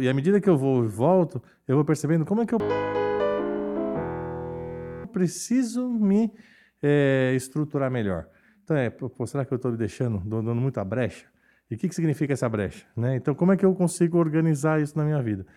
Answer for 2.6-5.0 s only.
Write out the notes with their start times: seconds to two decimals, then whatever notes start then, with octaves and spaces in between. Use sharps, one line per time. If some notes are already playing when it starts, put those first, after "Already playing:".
Already playing: G#1 G#2 G#3
2.70 G#4 B4
2.95 G#4 B4
3.19 B4 D5
3.38 D4 F4
3.57 D4
3.76 C4 E4
3.95 E2 B2 B3